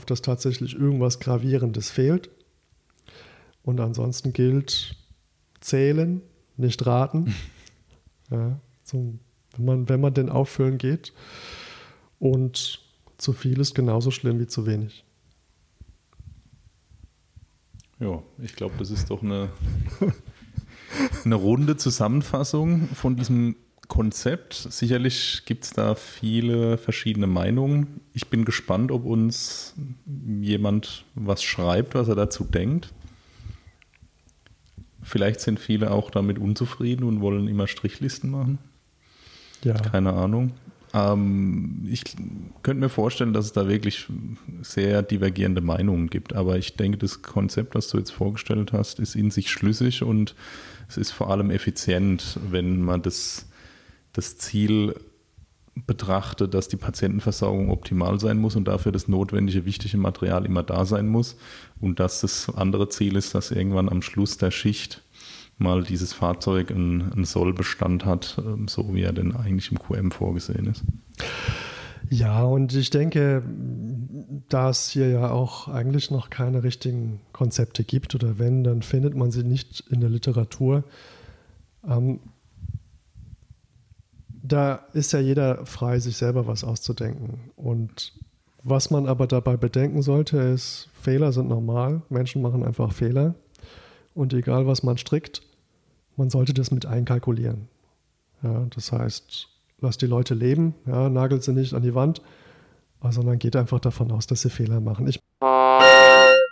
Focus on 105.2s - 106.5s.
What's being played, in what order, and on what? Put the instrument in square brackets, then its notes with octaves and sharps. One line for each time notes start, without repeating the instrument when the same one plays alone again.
[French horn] C3
[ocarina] C5 [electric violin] F6 A#6